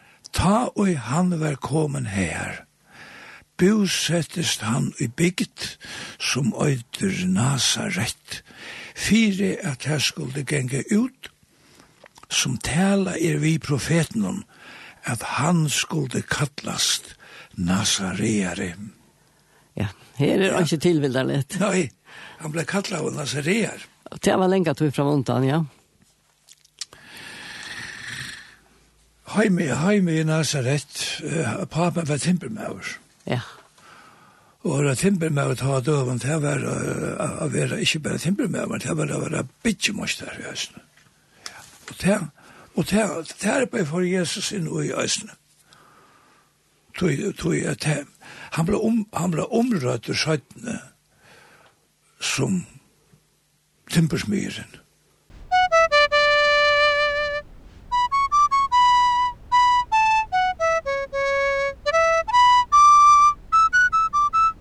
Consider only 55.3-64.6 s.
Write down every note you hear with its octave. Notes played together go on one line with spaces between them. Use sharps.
F#5
E5
D5
D5
B5
C#6
D6
C#6
B5
B5
A5
F#5
E5
C#5
C#5
D5
E5
A5
B5
D6
E6
F#6
E6
D6
E6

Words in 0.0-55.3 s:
ta og han var kommet her, bosettes han i bygd som øyder Nazaret, fire at her skulle genge ut, som tala er vi profeten om, at han skulle kallast Nazareare. Ja, her er ja. ikke tilvildarlet. Nei, Han ble kallet av Nazareer. Det var lenge at fra vondan, ja. Heime, heime i Nazaret, uh, papen var timpermauer. Ja. Og det timpermauer ta døven det var uh, å være ikke bare timpermauer, det var å være bitjemoster i høsten. Og det, og det, det er bare for Jesus inn i høsten. Tog, tog, tog, han ble, om, han ble omrødt i skjøttene som timpersmyren.